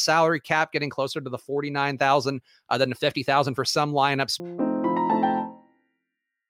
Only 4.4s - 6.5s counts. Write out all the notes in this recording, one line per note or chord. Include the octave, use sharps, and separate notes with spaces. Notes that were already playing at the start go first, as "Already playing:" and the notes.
Already playing: F3
A3 C4 D#4
F3 B5
A#5
A3 C4 D#4 A5
G5